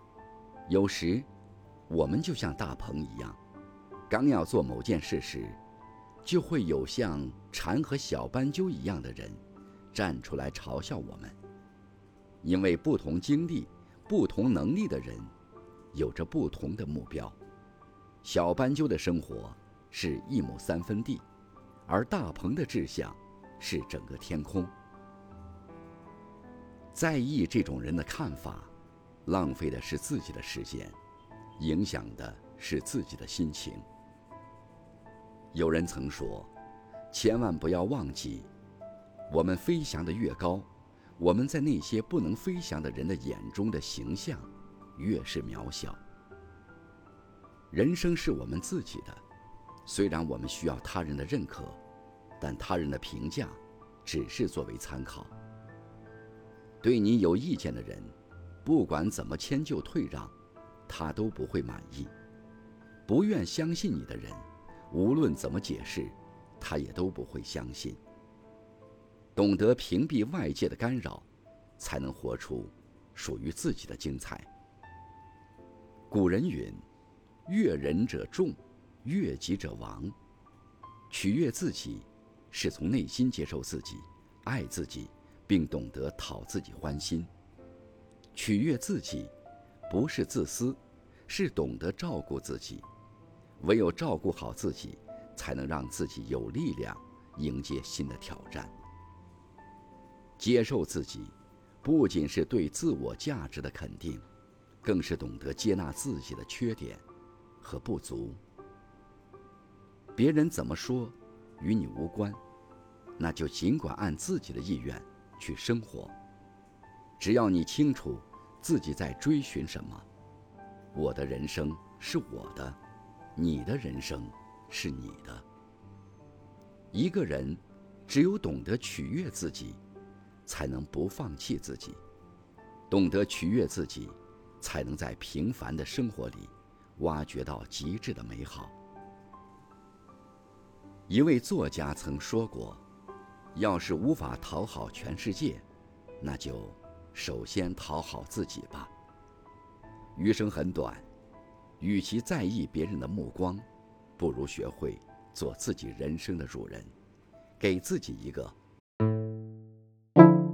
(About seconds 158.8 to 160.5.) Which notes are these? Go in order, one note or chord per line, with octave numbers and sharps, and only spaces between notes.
A2
D3 F3 E4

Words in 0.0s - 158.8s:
有时，我们就像大鹏一样，刚要做某件事时，就会有像蝉和小斑鸠一样的人站出来嘲笑我们。因为不同经历、不同能力的人，有着不同的目标。小斑鸠的生活是一亩三分地，而大鹏的志向是整个天空。在意这种人的看法，浪费的是自己的时间，影响的是自己的心情。有人曾说：“千万不要忘记，我们飞翔的越高，我们在那些不能飞翔的人的眼中的形象，越是渺小。”人生是我们自己的，虽然我们需要他人的认可，但他人的评价，只是作为参考。对你有意见的人，不管怎么迁就退让，他都不会满意；不愿相信你的人，无论怎么解释，他也都不会相信。懂得屏蔽外界的干扰，才能活出属于自己的精彩。古人云：“悦人者众，悦己者亡。”取悦自己，是从内心接受自己，爱自己。并懂得讨自己欢心，取悦自己，不是自私，是懂得照顾自己。唯有照顾好自己，才能让自己有力量迎接新的挑战。接受自己，不仅是对自我价值的肯定，更是懂得接纳自己的缺点和不足。别人怎么说，与你无关。那就尽管按自己的意愿去生活。只要你清楚自己在追寻什么，我的人生是我的，你的人生是你的。一个人只有懂得取悦自己，才能不放弃自己；懂得取悦自己，才能在平凡的生活里挖掘到极致的美好。一位作家曾说过：“要是无法讨好全世界，那就首先讨好自己吧。”余生很短，与其在意别人的目光，不如学会做自己人生的主人，给自己一个